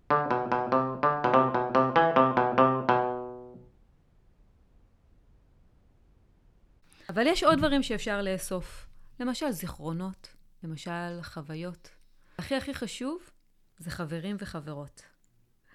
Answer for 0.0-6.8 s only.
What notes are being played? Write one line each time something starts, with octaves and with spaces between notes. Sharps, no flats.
D3
B2
B2
C3
D3
B2
C3
B2
C3
E3
C3
B2
C3
B2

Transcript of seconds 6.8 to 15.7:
אבל יש עוד דברים שאפשר לאסוף. למשל זיכרונות, למשל חוויות. הכי הכי חשוב זה חברים וחברות.